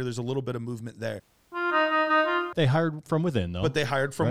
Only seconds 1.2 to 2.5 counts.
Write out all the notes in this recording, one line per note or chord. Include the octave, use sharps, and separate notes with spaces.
F4
D#4
D#4
D#4
F4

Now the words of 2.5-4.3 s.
They hired from within, though. But they hired from right?